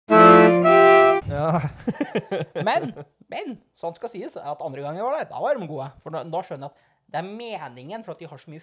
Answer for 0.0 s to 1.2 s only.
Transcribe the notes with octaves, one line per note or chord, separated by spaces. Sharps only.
F3 A3 E4 F4 D5 E5
F4 G4 E5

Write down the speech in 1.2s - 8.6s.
Ja. Men, men sånn skal sies at andre gangen var det, da var de gode. For da, da skjønner jeg at det er meningen for at de har så mye